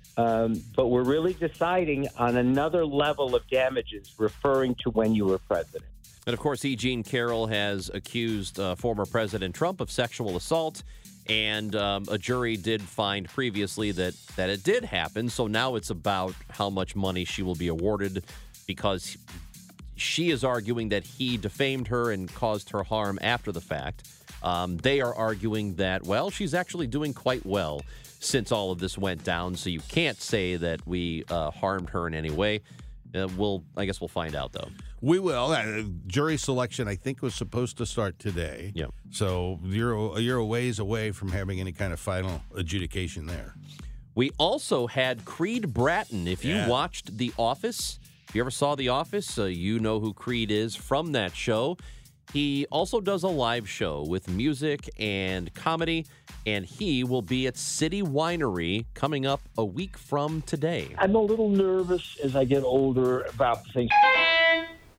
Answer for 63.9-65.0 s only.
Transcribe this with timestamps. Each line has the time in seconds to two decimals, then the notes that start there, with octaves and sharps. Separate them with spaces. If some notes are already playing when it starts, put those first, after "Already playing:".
63.92 G#5
64.04 C5
64.15 E4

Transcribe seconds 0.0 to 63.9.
um, but we're really deciding on another level of damages, referring to when you were president. And of course, E. Jean Carroll has accused uh, former President Trump of sexual assault. And um, a jury did find previously that, that it did happen. So now it's about how much money she will be awarded because she is arguing that he defamed her and caused her harm after the fact. Um, they are arguing that, well, she's actually doing quite well since all of this went down. So you can't say that we uh, harmed her in any way. Uh, we'll, I guess, we'll find out though. We will. Uh, jury selection, I think, was supposed to start today. Yep. So you're you're a ways away from having any kind of final adjudication there. We also had Creed Bratton. If you Yeah. watched The Office, If you ever saw The Office, uh, you know who Creed is from that show. He also does a live show with music and comedy, and he will be at City Winery coming up a week from today. I'm a little nervous as I get older about the thing.